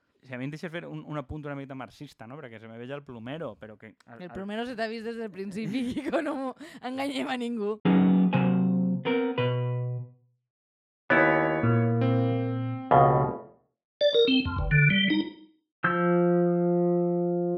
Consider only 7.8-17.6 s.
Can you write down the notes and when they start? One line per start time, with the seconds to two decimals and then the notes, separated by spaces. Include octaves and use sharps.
7.85 F#3 A#3 B3 C#4 D#4 G#4
8.33 C3 F#3 A#3 C5 G#5
9.05 B3 C4 A#4
9.38 B2 B4
11.10 D#2 B3 E4 C#5
11.63 A#2 A#3
12.01 C4
12.91 F1 C#2 B2 F5
14.01 D5
14.14 A#4
14.28 C4
14.45 F2
14.58 G1
14.71 D3
14.90 G3
15.10 D#4
15.84 F3 E6 G6